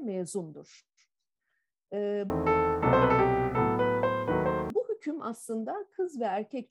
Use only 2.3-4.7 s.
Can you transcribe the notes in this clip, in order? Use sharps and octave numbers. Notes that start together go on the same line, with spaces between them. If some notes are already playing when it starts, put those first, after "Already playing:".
Already playing: E2 D#3 A3 C4
A4
C2 B2 F#3 C4 A4
C5
B4
A4
G4
A2 F#3 B3 A4
B4
C5
D#2 D#3 F#3 A3 B4
C5